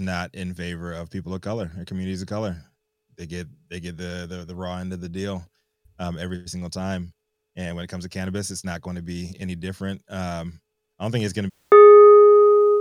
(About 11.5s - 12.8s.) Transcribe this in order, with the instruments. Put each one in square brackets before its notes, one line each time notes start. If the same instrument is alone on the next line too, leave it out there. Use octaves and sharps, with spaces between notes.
[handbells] G#4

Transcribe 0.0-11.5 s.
not in favor of people of color or communities of color. They get they get the the, the raw end of the deal um, every single time. And when it comes to cannabis, it's not going to be any different. Um, I don't think it's going to